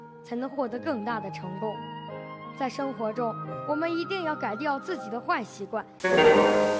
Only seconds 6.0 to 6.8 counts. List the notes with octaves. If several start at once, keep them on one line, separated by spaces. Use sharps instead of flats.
F#3
E2
D#3
G2
G#2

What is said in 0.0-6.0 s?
才能获得更大的成功。在生活中，我们一定要改掉自己的坏习惯，